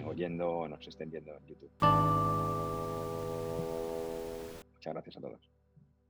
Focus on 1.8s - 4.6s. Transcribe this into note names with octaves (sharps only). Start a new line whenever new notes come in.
G#1 E2 D4 A5 D6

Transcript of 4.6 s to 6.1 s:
Muchas gracias a todos.